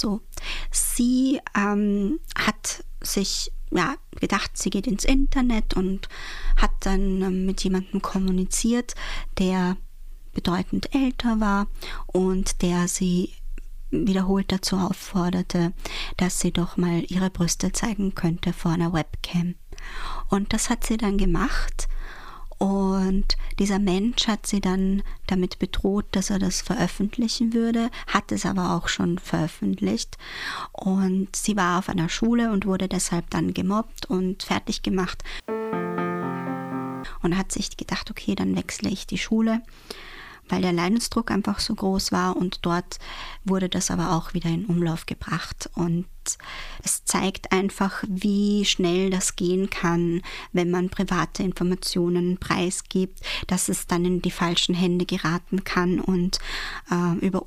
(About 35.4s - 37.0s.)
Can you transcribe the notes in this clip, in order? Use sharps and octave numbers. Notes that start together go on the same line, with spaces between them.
A3
F3
F3
C3
C4
C3